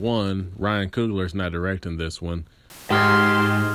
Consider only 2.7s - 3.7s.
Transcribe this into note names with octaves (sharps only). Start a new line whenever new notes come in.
G#2 G4 C6 D#6 F6 G#6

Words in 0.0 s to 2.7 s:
one, Ryan Coogler's not directing this one